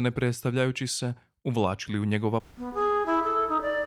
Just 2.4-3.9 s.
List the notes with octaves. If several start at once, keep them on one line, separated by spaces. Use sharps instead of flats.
B3
G#4
E4
A4
D#4
D5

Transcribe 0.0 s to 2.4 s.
ne predstavljajući se, uvlačili u njegova